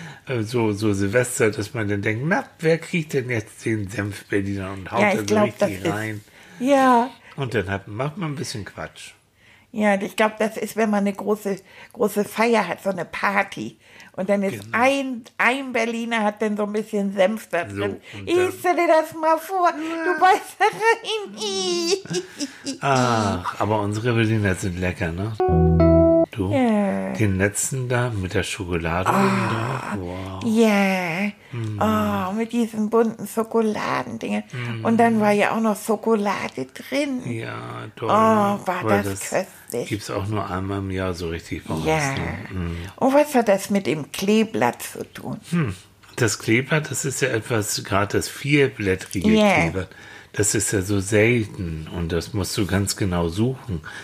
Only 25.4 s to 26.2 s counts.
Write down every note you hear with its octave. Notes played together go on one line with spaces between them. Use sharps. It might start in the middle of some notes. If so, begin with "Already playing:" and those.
Already playing: F#4 F#5
E2 E3
E4 E5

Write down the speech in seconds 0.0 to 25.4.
äh, so, so Silvester, dass man dann denkt, na, wer kriegt denn jetzt den Senfberliner und haut Ja, da so richtig ist. rein? Ja, Und dann hat, macht man ein bisschen Quatsch. Ja, ich glaube, das ist, wenn man eine große, große Feier hat, so eine Party. Und dann ist Genau. ein, ein Berliner hat dann so ein bisschen Senf da So, drin. und ich dann- stell dir das mal vor, du beißt da rein. Ach, aber unsere Berliner sind lecker, ne?